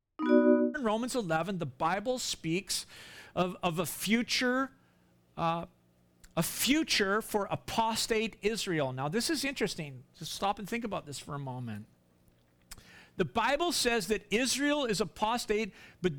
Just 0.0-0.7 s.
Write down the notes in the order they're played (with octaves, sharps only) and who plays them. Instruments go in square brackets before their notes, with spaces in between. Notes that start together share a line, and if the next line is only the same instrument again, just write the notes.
[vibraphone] D#4
B3
F#4
D5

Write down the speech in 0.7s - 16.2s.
in Romans 11, the Bible speaks of, of a future. Uh, a future for apostate Israel. Now, this is interesting. Just stop and think about this for a moment. The Bible says that Israel is apostate, but